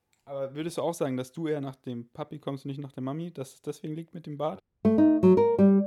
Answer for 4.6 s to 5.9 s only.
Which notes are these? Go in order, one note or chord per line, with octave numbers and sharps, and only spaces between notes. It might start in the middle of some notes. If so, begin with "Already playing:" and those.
A3
D#4
F#3
A#4
G3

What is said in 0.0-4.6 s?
aber würdest du auch sagen, dass du eher nach dem Papi kommst und nicht nach der Mami, dass es deswegen liegt mit dem Bart?